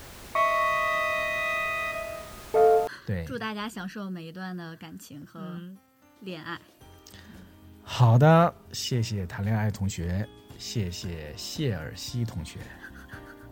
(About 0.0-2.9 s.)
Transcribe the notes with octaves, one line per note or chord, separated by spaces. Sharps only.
D#5 E5 C#6 D#6
A4 D#5 F5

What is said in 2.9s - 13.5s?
对，祝大家享受每一段的感情和嗯，恋爱。好的，谢谢谈恋爱同学，谢谢谢尔西同学。